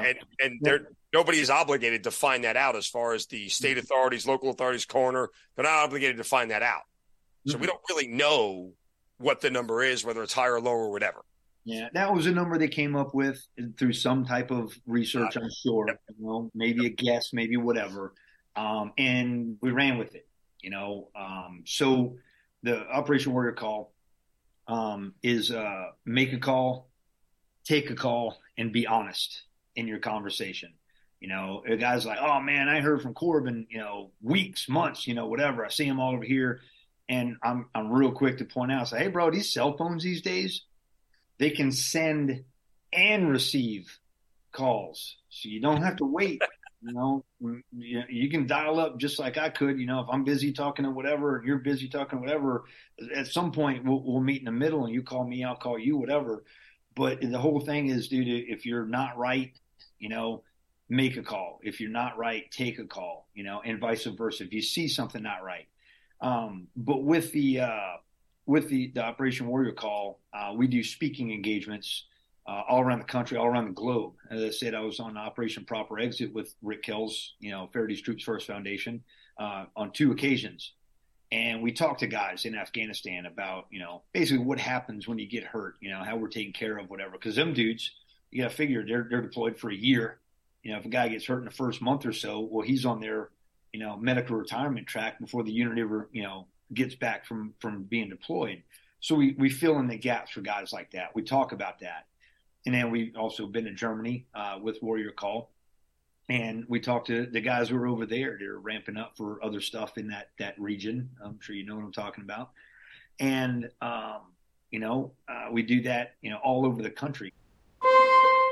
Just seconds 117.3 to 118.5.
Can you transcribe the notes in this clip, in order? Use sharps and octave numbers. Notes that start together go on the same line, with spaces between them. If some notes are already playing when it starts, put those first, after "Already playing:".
C5 C6